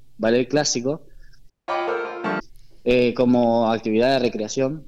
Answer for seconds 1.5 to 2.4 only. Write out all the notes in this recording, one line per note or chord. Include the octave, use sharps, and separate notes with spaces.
F4 C#5 D#5 G5 B5 D6
A4 A#4 C5
F4
A#2 D3 F3 G3 E5 C#6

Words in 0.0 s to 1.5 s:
ballet clásico